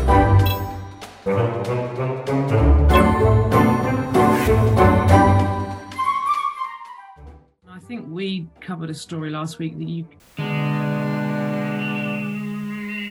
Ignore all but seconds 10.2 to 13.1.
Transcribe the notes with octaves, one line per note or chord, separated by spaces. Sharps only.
B2 D3 G#3 D4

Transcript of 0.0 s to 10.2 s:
think we covered a story last week that you